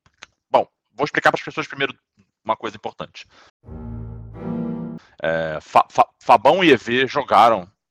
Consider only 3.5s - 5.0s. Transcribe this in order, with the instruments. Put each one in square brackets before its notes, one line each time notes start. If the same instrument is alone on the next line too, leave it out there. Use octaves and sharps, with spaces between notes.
[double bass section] A1 D#2
E3 F3 G3 A#3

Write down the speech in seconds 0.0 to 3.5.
Bom, vou explicar para as pessoas primeiro uma coisa importante.